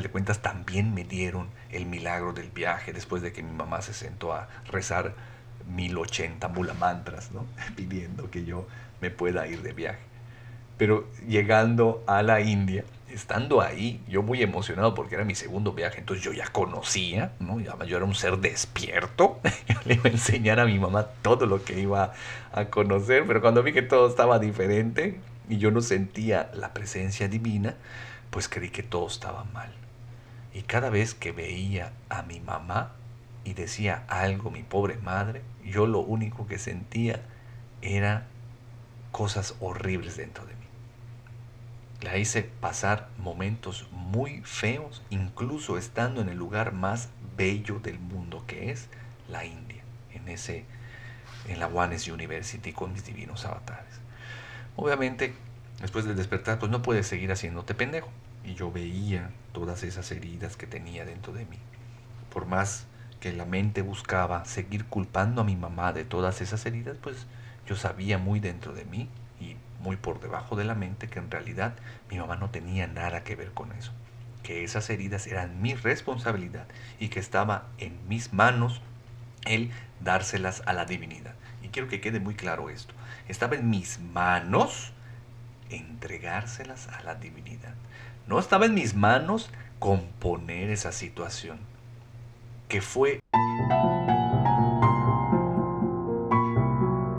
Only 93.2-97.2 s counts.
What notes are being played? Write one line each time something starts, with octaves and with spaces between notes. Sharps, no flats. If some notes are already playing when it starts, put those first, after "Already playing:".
A#2 A5 B5
C2
E5 F#5
F3
A#2 F#5 G#5
C2
G#5 A#5
A#2
C2 A#5 C6
C2
F3
F3
F3
A#3
A#2 B5 C#6
C2
F#3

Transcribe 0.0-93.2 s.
de cuentas también me dieron el milagro del viaje después de que mi mamá se sentó a rezar 1080 mula mantras, ¿no? pidiendo que yo me pueda ir de viaje. Pero llegando a la India, estando ahí, yo muy emocionado porque era mi segundo viaje, entonces yo ya conocía, ¿no? yo era un ser despierto, yo le iba a enseñar a mi mamá todo lo que iba a conocer, pero cuando vi que todo estaba diferente y yo no sentía la presencia divina, pues creí que todo estaba mal. Y cada vez que veía a mi mamá y decía algo, mi pobre madre, yo lo único que sentía era cosas horribles dentro de mí. La hice pasar momentos muy feos, incluso estando en el lugar más bello del mundo, que es la India, en, ese, en la Wanes University con mis divinos avatares. Obviamente, después del despertar, pues no puedes seguir haciéndote pendejo. Y yo veía todas esas heridas que tenía dentro de mí. Por más que la mente buscaba seguir culpando a mi mamá de todas esas heridas, pues yo sabía muy dentro de mí muy por debajo de la mente que en realidad mi mamá no tenía nada que ver con eso, que esas heridas eran mi responsabilidad y que estaba en mis manos el dárselas a la divinidad. Y quiero que quede muy claro esto. Estaba en mis manos entregárselas a la divinidad. No estaba en mis manos componer esa situación, que fue